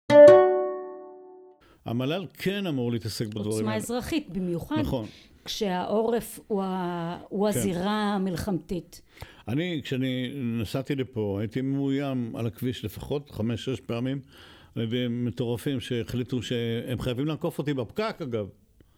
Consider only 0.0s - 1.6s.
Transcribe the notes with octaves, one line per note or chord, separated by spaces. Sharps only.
D4
F#4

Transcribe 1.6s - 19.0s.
המל"ל כן אמור להתעסק בדברים האלה. עוצמה אזרחית במיוחד. נכון. כשהעורף הוא, ה... הוא כן. הזירה המלחמתית. אני, כשאני נסעתי לפה, הייתי מאוים על הכביש לפחות חמש-שש פעמים מטורפים שהחליטו שהם חייבים לעקוף אותי בפקק אגב.